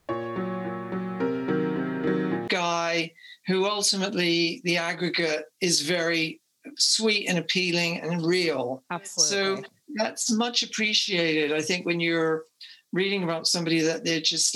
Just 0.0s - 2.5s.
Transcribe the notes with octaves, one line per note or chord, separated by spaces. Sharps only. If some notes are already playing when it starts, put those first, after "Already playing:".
A#2 C#5
F#3
A#2
F#3
C3 A#4
D#3 F#3
C3
D#3 F#3
A#2